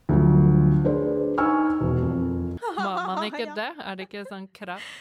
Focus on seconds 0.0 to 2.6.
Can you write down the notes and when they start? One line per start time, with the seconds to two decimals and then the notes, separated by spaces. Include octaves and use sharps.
0.09 D2 F3 F#3
0.84 D4 G#4 B4 C5 D5
1.38 D#4 G#5 C#6 E6 F6
1.81 E1
2.02 F2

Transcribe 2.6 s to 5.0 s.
Må man ikke Ja. det? Er det ikke sånn krav?